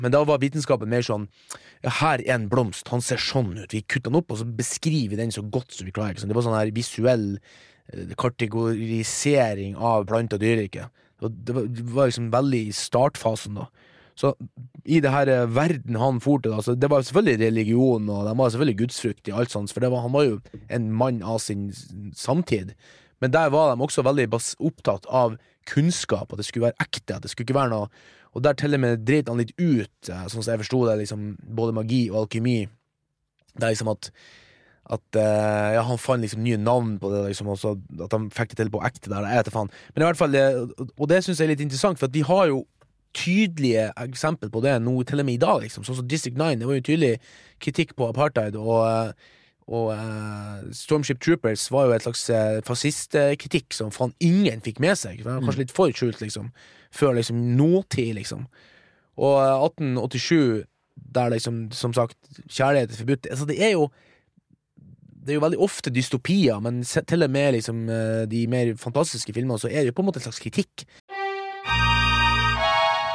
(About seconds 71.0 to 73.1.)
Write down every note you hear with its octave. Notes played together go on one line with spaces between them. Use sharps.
G4
A#1 A#5 D6 D#6 G6
E5 F#5 G#5 A#5 C#6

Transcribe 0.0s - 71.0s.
Men da var vitenskapen mer sånn Her er en blomst, han ser sånn ut. Vi kutter den opp, og så beskriver vi den så godt som vi klarer. Liksom. Det var sånn her visuell eh, kategorisering av plante- og dyreriket. Og det var, liksom veldig i startfasen, da. Så i det her eh, verden han for til, så det var selvfølgelig religion, og de var selvfølgelig gudsfrukt i alt sånt, for var, han var jo en mann av sin samtid. Men der var de også veldig opptatt av kunnskap, at det skulle være ekte, at det skulle ikke være noe Og der til og med dreit han litt ut, eh, sånn som jeg forsto det, liksom, både magi og alkymi. Det er liksom at at eh, ja, han fant liksom nye navn på det, liksom, også, at han fikk det til på ekte der. Jeg vet faen. Men i hvert fall, det, og det syns jeg er litt interessant, for vi har jo tydelige eksempel på det nå, til og med i dag, liksom. Sånn som District 9, det var jo tydelig kritikk på apartheid, og, eh, og uh, Stormship Troopers var jo et slags eh, fascistkritikk som faen ingen fikk med seg. Det var kanskje litt for skjult, liksom. Før liksom nåtid, liksom. Og uh, 1887, der liksom, som sagt, kjærlighet er forbudt. Altså, det er jo det er jo veldig ofte dystopier, men til og med liksom, eh, de mer fantastiske filmene, så er det jo på en måte en slags kritikk.